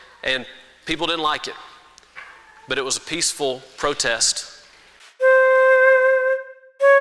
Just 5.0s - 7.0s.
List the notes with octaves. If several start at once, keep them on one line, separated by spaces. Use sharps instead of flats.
C5
C#5